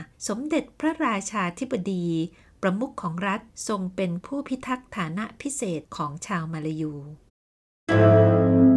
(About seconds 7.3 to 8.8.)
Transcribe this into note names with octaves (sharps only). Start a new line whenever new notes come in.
F2 G#2 E4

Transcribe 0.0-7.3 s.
สมเด็จพระราชาธิบดีประมุขของรัฐทรงเป็นผู้พิทักษ์ฐานะพิเศษของชาวมาลายู